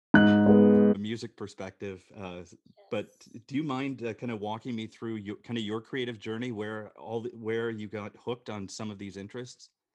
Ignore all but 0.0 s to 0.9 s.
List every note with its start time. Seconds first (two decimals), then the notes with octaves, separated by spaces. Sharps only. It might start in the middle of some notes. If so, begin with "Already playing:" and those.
0.14 G#2 F#6
0.46 G#3 B3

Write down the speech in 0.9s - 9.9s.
a music perspective. Uh, yes. But do you mind uh, kind of walking me through your kind of your creative journey, where all the, where you got hooked on some of these interests?